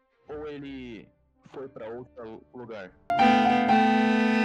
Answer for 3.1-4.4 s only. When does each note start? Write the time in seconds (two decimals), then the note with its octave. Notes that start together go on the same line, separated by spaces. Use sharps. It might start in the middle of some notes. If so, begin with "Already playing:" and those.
Already playing: F5
3.19 A3 B3 G5
3.45 F#5
3.69 A3 B3 G5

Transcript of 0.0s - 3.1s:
ou ele foi para outro lugar?